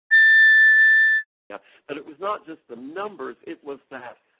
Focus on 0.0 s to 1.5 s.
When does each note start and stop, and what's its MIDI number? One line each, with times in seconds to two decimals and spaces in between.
0.11 1.18 93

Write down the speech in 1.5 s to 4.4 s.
out. But it was not just the numbers; it was that